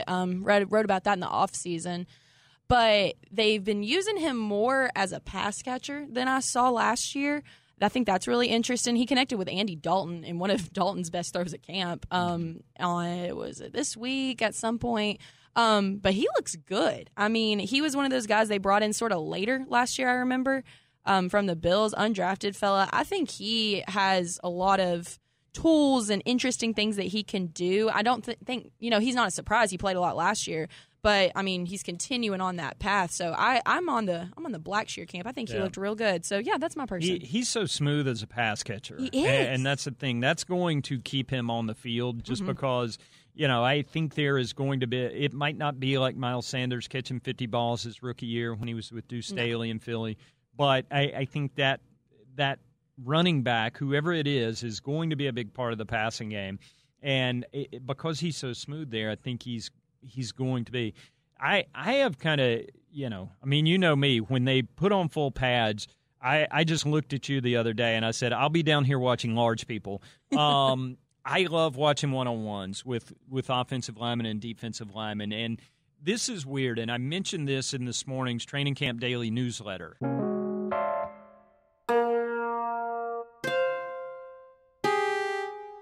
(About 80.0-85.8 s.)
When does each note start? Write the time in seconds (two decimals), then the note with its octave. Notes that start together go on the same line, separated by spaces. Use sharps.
80.01 C3 A#3 C#4
80.19 G#3 F#4
80.71 C#5 D5 E5 F5 A5 C6
81.89 A#3
83.44 C5 F5
84.84 G4 G#4